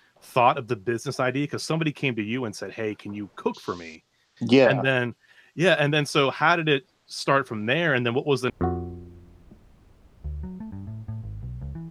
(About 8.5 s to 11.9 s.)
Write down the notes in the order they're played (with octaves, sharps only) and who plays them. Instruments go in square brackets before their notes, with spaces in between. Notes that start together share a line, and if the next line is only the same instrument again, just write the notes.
[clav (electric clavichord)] F2 F#4
[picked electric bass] D2
F#3
A3
G2
A2
A2
G#1
B1
C#2
E3